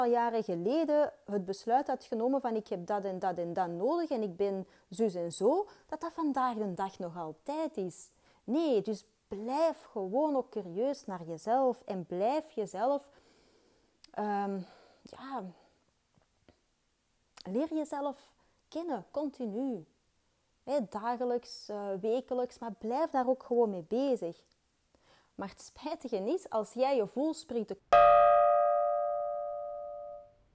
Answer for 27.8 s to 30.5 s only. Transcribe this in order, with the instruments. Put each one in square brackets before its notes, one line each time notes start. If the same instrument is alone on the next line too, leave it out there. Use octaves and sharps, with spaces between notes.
[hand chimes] D5 F5 D#6